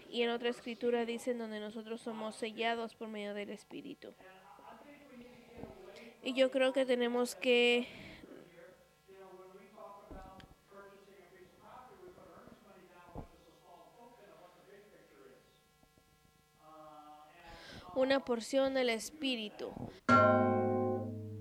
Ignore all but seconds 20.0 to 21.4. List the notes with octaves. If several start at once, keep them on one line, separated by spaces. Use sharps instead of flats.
G#2 A3 B3 C4 F#4 G5